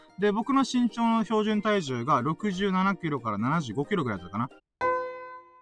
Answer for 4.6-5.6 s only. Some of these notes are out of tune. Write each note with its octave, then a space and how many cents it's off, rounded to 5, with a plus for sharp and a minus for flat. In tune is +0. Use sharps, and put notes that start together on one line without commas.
B4 +45